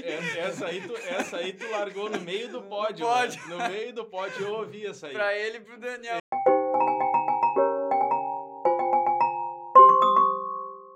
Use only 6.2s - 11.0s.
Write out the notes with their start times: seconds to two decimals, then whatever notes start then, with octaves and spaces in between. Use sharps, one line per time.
6.32 G5
6.46 D#4 G4 C5 G5
6.74 G#5
6.80 A#5
6.88 G#5
7.01 G5
7.14 A#5
7.28 G#5
7.43 A#5
7.56 C#4 G4 A#4 C#5
7.91 G5
8.01 G#5
8.11 A#5
8.65 F4 C5 G#5
8.79 G5
8.93 G#5
9.06 G#5
9.21 A#5
9.75 G4 C5 C6
9.89 C#6
10.02 D#6
10.17 C#6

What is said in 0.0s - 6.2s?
É, essa, aí tu, essa aí tu largou no meio do pódio. No, pódio. Né? no meio do pódio, eu ouvi essa aí. Para ele e pro Daniel.